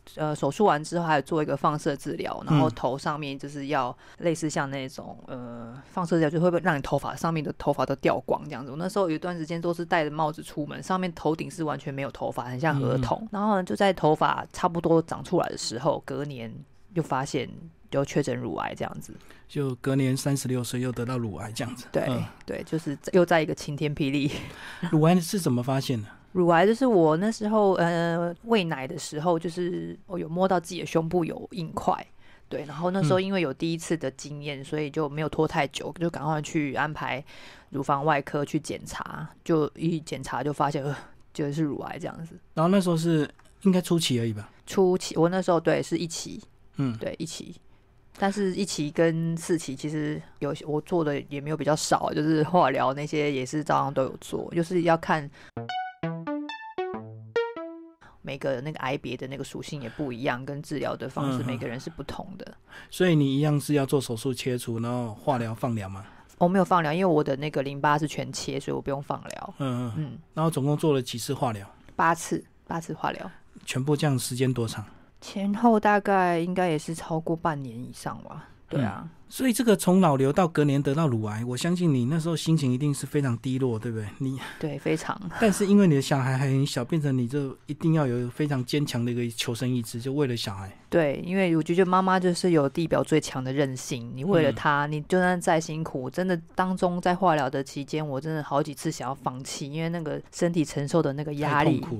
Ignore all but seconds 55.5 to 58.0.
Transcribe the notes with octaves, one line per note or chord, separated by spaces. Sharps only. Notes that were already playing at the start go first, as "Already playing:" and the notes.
A#2
F#5
E3
D4
A5
F#4
A2
A#4
E4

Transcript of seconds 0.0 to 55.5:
呃手术完之后还有做一个放射治疗，然后头上面就是要类似像那种呃放射治疗，就会不会让你头发上面的头发都掉光这样子。我那时候有一段时间都是戴着帽子出门，上面头顶是完全没有头发，很像儿童。然后呢，就在头发差不多长出来的时候，隔年就发现。就确诊乳癌这样子，就隔年三十六岁又得到乳癌这样子。对对，就是又在一个晴天霹雳。乳癌是怎么发现的？乳癌就是我那时候呃喂奶的时候，就是我有摸到自己的胸部有硬块，对，然后那时候因为有第一次的经验，所以就没有拖太久，就赶快去安排乳房外科去检查，就一检查就发现呃就是乳癌这样子。然后那时候是应该初期而已吧？初期，我那时候对是一期，嗯，对一期。但是一期跟四期其实有我做的也没有比较少，就是化疗那些也是照样都有做，就是要看